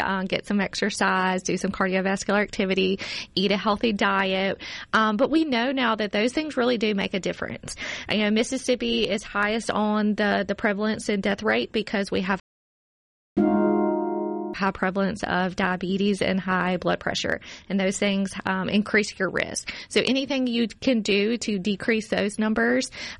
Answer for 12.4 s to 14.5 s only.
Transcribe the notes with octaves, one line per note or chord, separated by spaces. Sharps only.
G#3 D#4 F4 F#4 F5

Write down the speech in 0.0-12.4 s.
Uh, get some exercise, do some cardiovascular activity, eat a healthy diet. Um, but we know now that those things really do make a difference. You know, Mississippi is highest on the the prevalence and death rate because we have